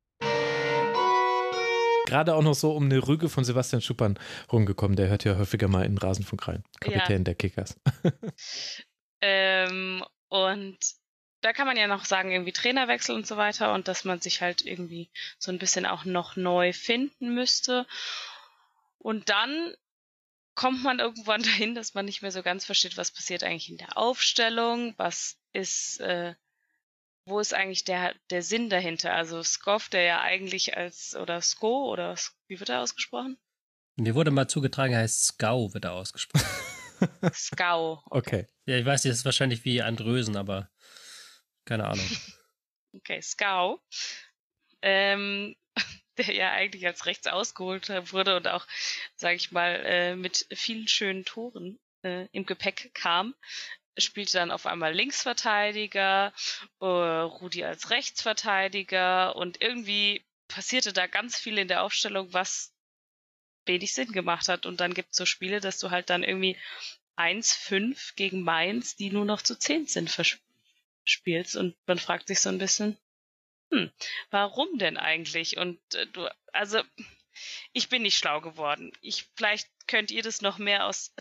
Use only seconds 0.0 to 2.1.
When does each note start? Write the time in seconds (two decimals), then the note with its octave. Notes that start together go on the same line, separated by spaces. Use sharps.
0.22 C#2 D4 A#4
0.95 F#4 B4
1.53 A#4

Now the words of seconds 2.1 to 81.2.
Gerade auch noch so um eine Rüge von Sebastian Schuppern rumgekommen. Der hört ja häufiger mal in den Rasenfunk rein. Kapitän der Kickers. ähm, und da kann man ja noch sagen, irgendwie Trainerwechsel und so weiter und dass man sich halt irgendwie so ein bisschen auch noch neu finden müsste. Und dann kommt man irgendwann dahin, dass man nicht mehr so ganz versteht, was passiert eigentlich in der Aufstellung, was ist, äh, wo ist eigentlich der, der Sinn dahinter? Also Skoff, der ja eigentlich als, oder Sko, oder wie wird er ausgesprochen? Mir wurde mal zugetragen, er heißt Skau, wird er ausgesprochen. Skau. Okay. ja, ich weiß, das ist wahrscheinlich wie Andrösen, aber keine Ahnung. Okay, Skau, ähm, der ja eigentlich als rechts ausgeholt wurde und auch, sage ich mal, äh, mit vielen schönen Toren äh, im Gepäck kam, spielte dann auf einmal Linksverteidiger, äh, Rudi als Rechtsverteidiger und irgendwie passierte da ganz viel in der Aufstellung, was wenig Sinn gemacht hat. Und dann gibt's so Spiele, dass du halt dann irgendwie 1-5 gegen Mainz, die nur noch zu 10 sind, vers spielst und man fragt sich so ein bisschen, hm, warum denn eigentlich? Und äh, du, also ich bin nicht schlau geworden. Ich vielleicht könnt ihr das noch mehr aus